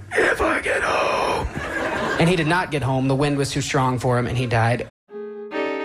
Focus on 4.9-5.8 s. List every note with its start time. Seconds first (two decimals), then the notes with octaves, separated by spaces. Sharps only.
5.09 A3 G#4
5.52 C#4 D#4 G4 A4 D5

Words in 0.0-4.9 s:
If I get home. And he did not get home. The wind was too strong for him, and he died.